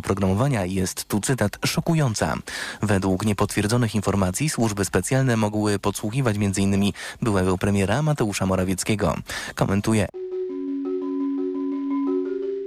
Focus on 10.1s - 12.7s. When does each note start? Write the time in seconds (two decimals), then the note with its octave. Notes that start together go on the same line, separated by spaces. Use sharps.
10.14 F#4
10.31 F#4
10.49 C#4
10.68 C#4
10.85 F#4
11.02 C#4
11.20 C#4
11.38 F#4
11.54 C#4
11.72 C#4
11.90 C#4
12.07 F#4
12.25 G4
12.42 G4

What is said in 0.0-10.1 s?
oprogramowania jest, tu cytat, szokująca. Według niepotwierdzonych informacji służby specjalne mogły podsłuchiwać m.in. byłego premiera Mateusza Morawieckiego. Komentuje